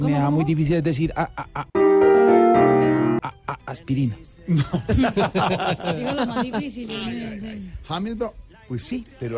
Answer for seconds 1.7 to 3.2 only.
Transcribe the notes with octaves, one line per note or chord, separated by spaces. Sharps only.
G3 D#4 G4
G4 A#4
A#3
F4 A4
C2 D#4 G4
D#4
A#2